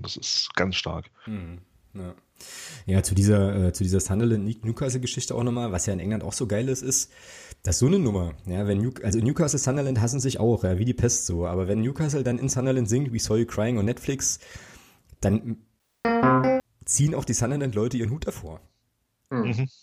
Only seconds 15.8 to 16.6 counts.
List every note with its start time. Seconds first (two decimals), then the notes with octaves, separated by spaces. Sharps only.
16.05 A#3
16.23 C3
16.44 C4